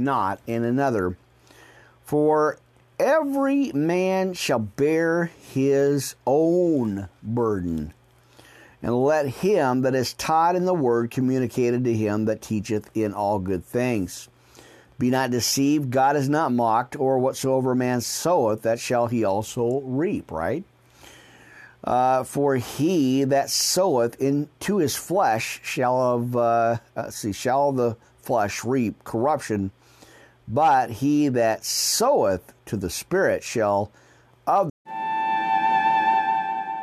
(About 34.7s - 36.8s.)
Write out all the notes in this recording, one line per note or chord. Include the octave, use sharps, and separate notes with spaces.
G5 A5